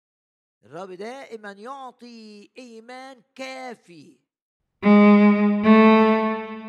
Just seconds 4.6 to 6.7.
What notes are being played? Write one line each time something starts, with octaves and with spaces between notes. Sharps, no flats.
G#3
A3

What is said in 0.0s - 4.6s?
الرب دائما يعطي إيمان كافي.